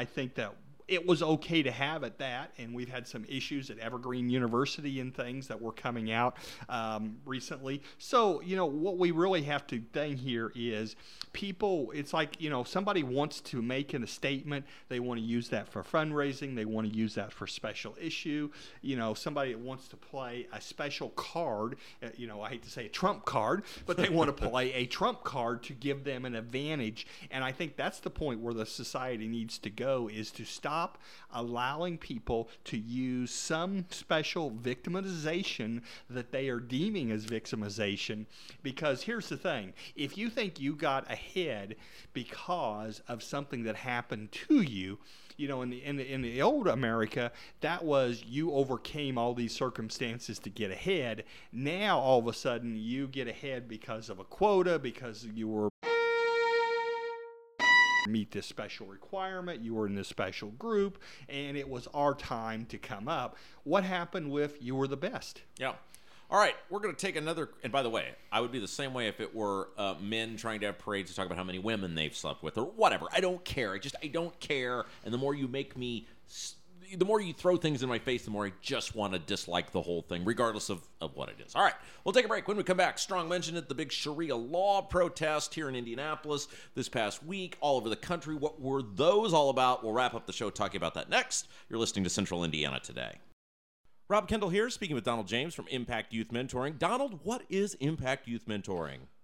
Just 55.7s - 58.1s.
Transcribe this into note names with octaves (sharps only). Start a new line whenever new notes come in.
A#4
B5